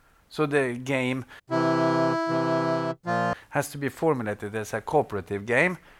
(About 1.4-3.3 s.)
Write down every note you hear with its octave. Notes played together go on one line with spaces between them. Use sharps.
C3 E3 E4
C3 E3
A#2 F3 F4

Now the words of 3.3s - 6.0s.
has to be formulated as a cooperative game